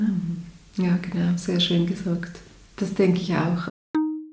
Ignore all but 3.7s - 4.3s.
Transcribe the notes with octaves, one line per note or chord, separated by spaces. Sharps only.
D#4